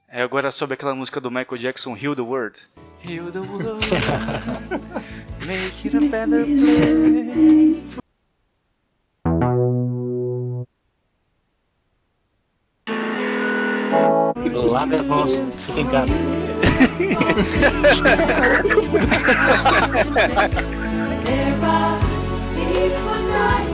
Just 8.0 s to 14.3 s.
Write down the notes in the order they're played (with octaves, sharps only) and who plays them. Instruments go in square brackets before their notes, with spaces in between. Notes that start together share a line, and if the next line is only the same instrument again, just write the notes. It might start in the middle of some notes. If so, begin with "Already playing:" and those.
[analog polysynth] E2
B2
[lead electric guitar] E2 A3
G#3 B3
[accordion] F#6
E3 A3 C#4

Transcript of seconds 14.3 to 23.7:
Larga as mãos, fica em casa. There